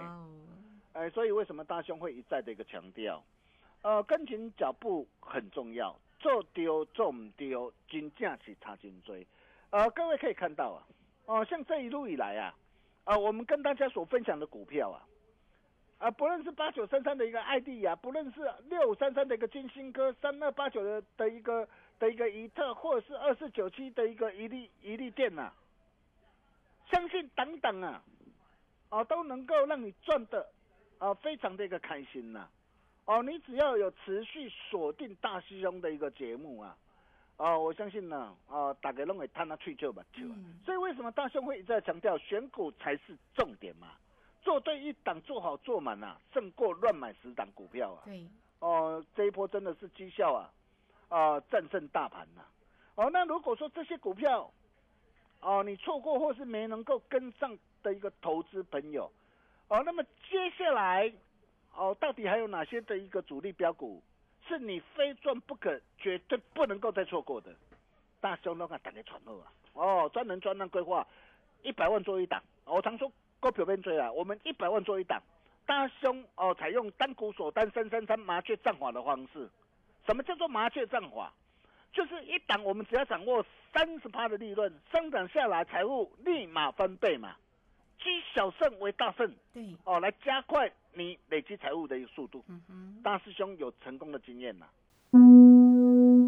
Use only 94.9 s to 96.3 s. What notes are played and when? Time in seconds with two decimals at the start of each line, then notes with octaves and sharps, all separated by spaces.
95.13 B3